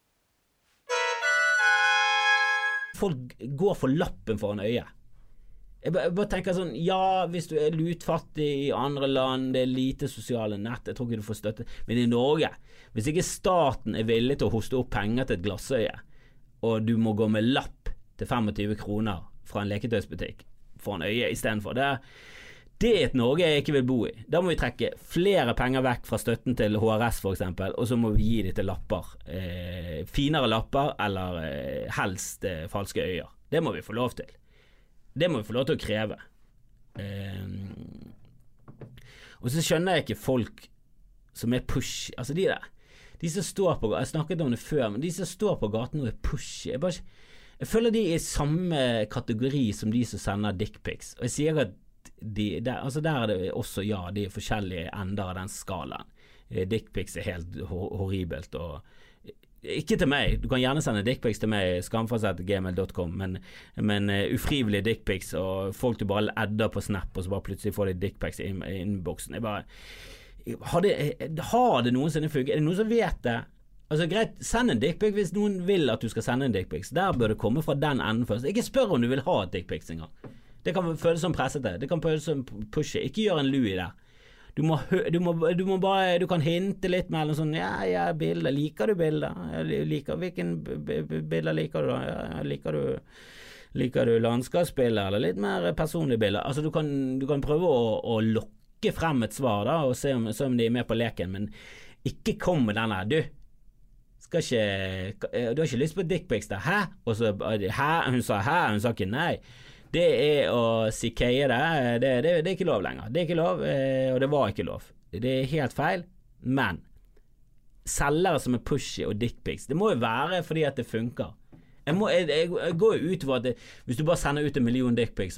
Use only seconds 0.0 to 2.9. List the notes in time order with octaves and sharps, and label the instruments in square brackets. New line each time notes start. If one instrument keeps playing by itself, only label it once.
[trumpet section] A#4 C#5 E5 [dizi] B4
[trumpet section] D5 E5 [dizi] F#6
[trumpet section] A4 C5 G#5
[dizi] G#6